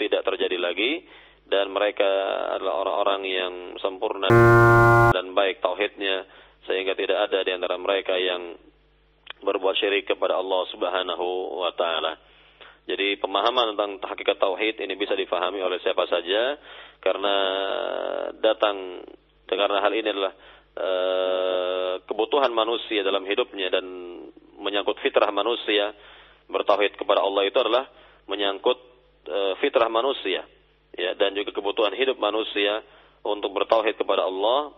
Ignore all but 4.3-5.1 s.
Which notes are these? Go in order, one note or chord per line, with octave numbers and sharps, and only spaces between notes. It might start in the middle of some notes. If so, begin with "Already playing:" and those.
Already playing: A#2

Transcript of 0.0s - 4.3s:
tidak terjadi lagi dan mereka adalah orang-orang yang sempurna